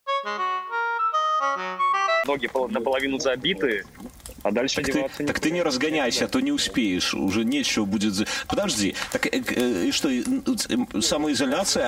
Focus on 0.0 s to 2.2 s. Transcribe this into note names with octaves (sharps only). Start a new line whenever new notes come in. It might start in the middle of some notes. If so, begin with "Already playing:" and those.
C#5
G#3
F#4
A#4
E6
D#5
C#4
F#3
C#6
G4
E5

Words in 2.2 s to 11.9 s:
ноги наполовину забиты, а дальше так одеваться ты, не Так ты не разгоняйся, то не успеешь, уже нечего будет... Подожди, так э, э, что, э, самоизоляция,